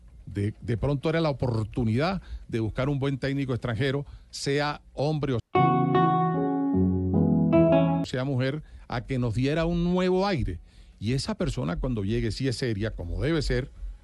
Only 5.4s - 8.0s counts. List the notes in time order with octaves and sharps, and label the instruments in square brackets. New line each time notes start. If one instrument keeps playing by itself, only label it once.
[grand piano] C#3 E3 B3 [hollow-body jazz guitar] F#4
[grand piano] E3 [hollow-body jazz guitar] F#4
[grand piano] C#4 G#4
F#2
E3 G#3 B3 E4
[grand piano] E2 [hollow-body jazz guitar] E4
[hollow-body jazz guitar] C#4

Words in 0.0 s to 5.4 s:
De, de pronto era la oportunidad de buscar un buen técnico extranjero, sea hombre o